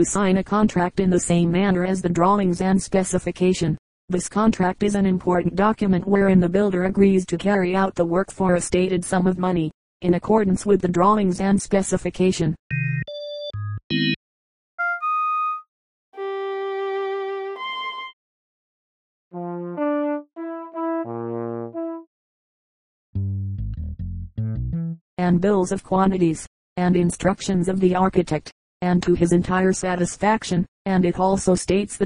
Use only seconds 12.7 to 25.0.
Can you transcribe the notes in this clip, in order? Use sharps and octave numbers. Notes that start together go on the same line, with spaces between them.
C3 D#3
D5
G#2
D#3 G#3 B3 C4 E4
F5
D#6
G4
C6
F3
D4
E4
E4
A#2
E4
G2
G#1
D#1
F1
A2
B1
E3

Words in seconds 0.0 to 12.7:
sign a contract in the same manner as the drawings and specification. This contract is an important document wherein the builder agrees to carry out the work for a stated sum of money, in accordance with the drawings and specification,